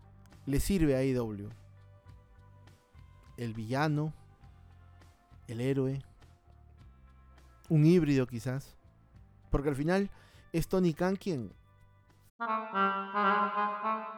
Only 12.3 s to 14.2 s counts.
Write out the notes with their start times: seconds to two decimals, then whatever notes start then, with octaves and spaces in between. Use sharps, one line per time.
12.41 A#3
12.47 A3
12.74 G3
13.15 G#3
13.23 G3
13.31 G#3
13.56 G#3
13.84 A3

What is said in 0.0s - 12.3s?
le sirve a IW? ¿El villano? ¿El héroe? ¿Un híbrido quizás? Porque al final es Tony Khan quien,